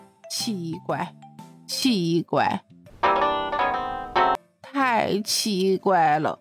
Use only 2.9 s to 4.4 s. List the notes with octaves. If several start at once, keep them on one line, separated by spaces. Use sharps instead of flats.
E3 G3 A#3 C4
C#4
D4
D4
D#3 G#3 B3 C#4
C4
C#3 F#3 A3 C4